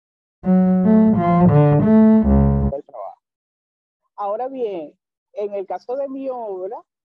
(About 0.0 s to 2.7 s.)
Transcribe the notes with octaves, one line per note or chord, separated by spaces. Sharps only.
F#3
A3
F3
D3
A3
C#2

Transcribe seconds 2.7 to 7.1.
el trabajo. Ahora bien, en el caso de mi obra,